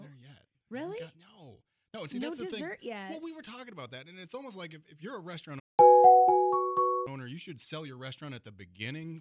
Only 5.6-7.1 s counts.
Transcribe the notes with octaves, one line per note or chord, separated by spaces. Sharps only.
F#4 B4 G#5
F#5
F#4 B4 G#5
C#6
F#4 B4 C#6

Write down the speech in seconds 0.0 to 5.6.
gotten there yet. I Really? haven't got- no. No, see, no that's the thing. dessert yet. Well, we were talking about that, and it's almost like if, if you're a restaurant